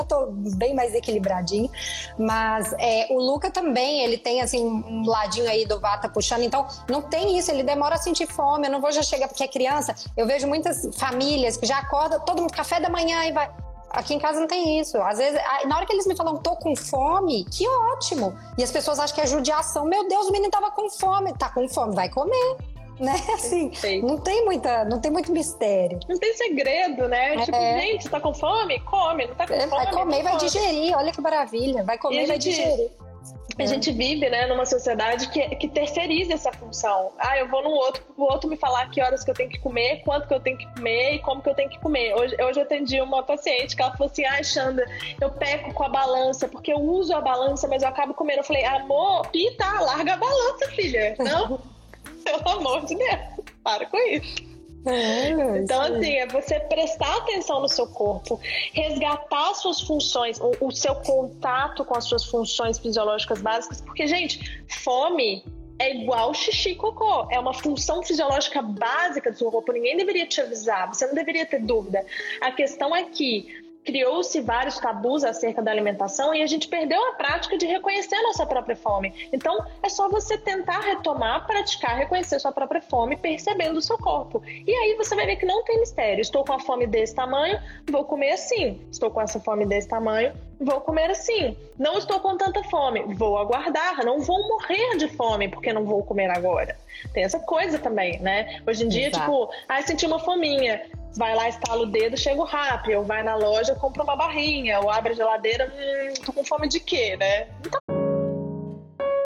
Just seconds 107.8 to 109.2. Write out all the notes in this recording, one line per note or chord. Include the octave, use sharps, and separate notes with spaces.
F#2 D#3 G#3 C#5
C#5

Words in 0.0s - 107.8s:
tô bem mais equilibradinho, mas é, o Luca também, ele tem assim um ladinho aí do vata puxando, então não tem isso, ele demora a sentir fome, eu não vou já chegar, porque é criança, eu vejo muitas famílias que já acordam todo mundo café da manhã e vai Aqui em casa não tem isso. Às vezes, na hora que eles me falam, tô com fome, que ótimo. E as pessoas acham que é judiação. Meu Deus, o menino tava com fome. Tá com fome, vai comer. Né? Assim, não tem muita, não tem muito mistério. Não tem segredo, né? É. Tipo, gente, tá com fome? Come, não tá com fome. Vai comer, vai digerir. Olha que maravilha. Vai comer, e vai gente... digerir. A gente vive, né, numa sociedade que, que terceiriza essa função. Ah, eu vou no outro, o outro me falar que horas que eu tenho que comer, quanto que eu tenho que comer e como que eu tenho que comer. Hoje, hoje eu atendi uma paciente que ela falou assim: ah, Xanda, eu peco com a balança, porque eu uso a balança, mas eu acabo comendo. Eu falei, amor, pita, larga a balança, filha. Não, pelo amor de Deus, para com isso. É, então, assim, é você prestar atenção no seu corpo, resgatar suas funções, o, o seu contato com as suas funções fisiológicas básicas, porque, gente, fome é igual xixi e cocô. É uma função fisiológica básica do seu corpo. Ninguém deveria te avisar, você não deveria ter dúvida. A questão é que criou-se vários tabus acerca da alimentação e a gente perdeu a prática de reconhecer a nossa própria fome. Então, é só você tentar retomar, praticar, reconhecer sua própria fome, percebendo o seu corpo. E aí você vai ver que não tem mistério. Estou com a fome desse tamanho, vou comer assim. Estou com essa fome desse tamanho, vou comer assim. Não estou com tanta fome, vou aguardar. Não vou morrer de fome porque não vou comer agora. Tem essa coisa também, né? Hoje em dia, Exato. tipo, ah, senti uma fominha vai lá, estala o dedo, chega o rápido, ou vai na loja, compra uma barrinha, ou abre a geladeira, hum, tô com fome de quê, né? Não tá